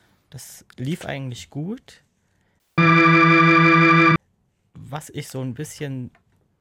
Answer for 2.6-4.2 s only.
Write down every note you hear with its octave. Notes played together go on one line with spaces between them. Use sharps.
E3 D6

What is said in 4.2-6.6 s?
Was ich so ein bisschen,